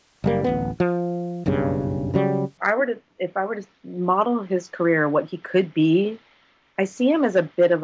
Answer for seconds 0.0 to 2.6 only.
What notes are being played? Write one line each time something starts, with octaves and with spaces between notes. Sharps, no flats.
F#1 G3 A#3
D1 A1 B3
F3
F#1 B1 G2 C#3
C#3 F#3 G3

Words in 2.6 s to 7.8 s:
I were to if I were to model his career, what he could be, I see him as a bit of